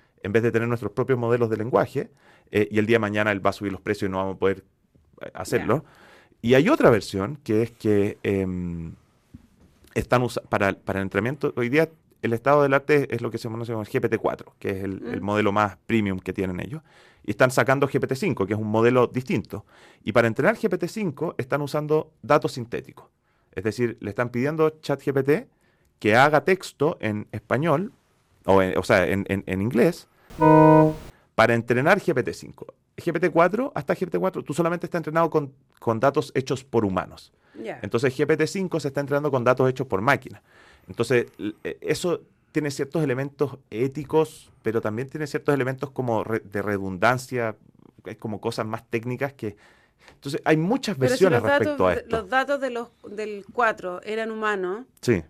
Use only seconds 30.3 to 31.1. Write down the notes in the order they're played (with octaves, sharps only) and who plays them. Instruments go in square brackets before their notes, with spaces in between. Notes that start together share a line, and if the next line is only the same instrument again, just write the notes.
[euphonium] D#3 [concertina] D#4 B4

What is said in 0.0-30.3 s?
en vez de tener nuestros propios modelos de lenguaje, eh, y el día de mañana él va a subir los precios y no vamos a poder eh, hacerlo. Y hay otra versión que es que em, están para, para el entrenamiento, hoy día el estado del arte es lo que se conoce como GPT-4, que es el, mm. modelo más premium que tienen ellos. Y están sacando GPT-5, que es un modelo distinto. Y para entrenar GPT-5 están usando datos sintéticos. Es decir, le están pidiendo a ChatGPT que haga texto en español, o, o sea, en, inglés,